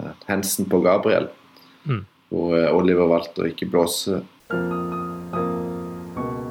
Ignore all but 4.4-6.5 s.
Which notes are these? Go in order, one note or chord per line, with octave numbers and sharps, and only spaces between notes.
F2 F3 A#3 F6
D#6
D#6
F2 F3 A#3 D#6
C#2 B2 A#3 C#6